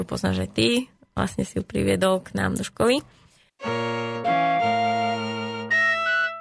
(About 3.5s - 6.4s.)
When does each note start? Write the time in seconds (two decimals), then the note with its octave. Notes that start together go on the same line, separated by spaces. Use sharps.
3.61 A#2 A#4 C#5
4.25 E3 C#4 F5
4.60 A2 A#4 F6
5.71 E5 A#6
6.06 F#6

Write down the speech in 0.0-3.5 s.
poznáš aj ty, vlastne si ju priviedol k nám do školy.